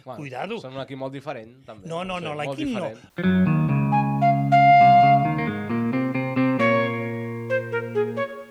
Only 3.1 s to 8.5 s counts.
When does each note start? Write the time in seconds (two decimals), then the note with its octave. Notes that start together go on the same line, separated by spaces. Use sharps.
3.18 F3
3.24 F#2 F#3
3.46 D#2 D#3
3.69 C#2 C#3
3.91 G#5
4.21 F5
4.51 F5
4.81 C2 C3
5.02 C#2 C#3
5.25 D#2 D#3
5.38 A#3
5.47 G#2 G#3
5.69 A#2 A#3
5.93 C3 C4
6.15 C3 C4
6.36 C3 C4
6.59 A#2 A#3 C#5
7.49 C5
7.71 A#4
7.94 G#4
8.16 C#5